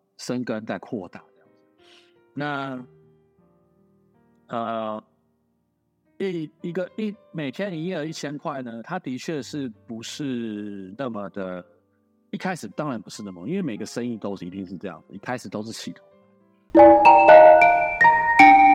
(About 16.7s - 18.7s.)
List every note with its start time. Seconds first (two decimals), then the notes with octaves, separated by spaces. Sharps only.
16.75 E4 D5 G#5
17.05 G5 A#5 E7
17.28 D#5 F5 A5 F#6
17.62 D7
18.01 A#5 A#6
18.39 D4 G5 C#7 D7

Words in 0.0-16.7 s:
生根再扩大这样子。那呃一一个一每天营业额一千块呢，它的确是不是那么的？一开始当然不是那么，因为每个生意都是一定是这样，一开始都是起头。